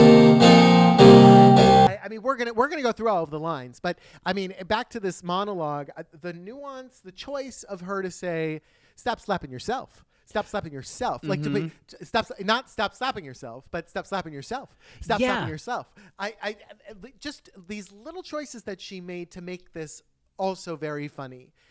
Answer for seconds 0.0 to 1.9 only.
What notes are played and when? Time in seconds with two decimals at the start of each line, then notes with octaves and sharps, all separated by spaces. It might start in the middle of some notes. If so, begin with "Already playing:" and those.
Already playing: C3 D#3 A#3 F4 A4
0.40 A#2 F3 C4 D#4 A4
0.99 C3 D#3 G3 A#3
1.57 C2 C3 G3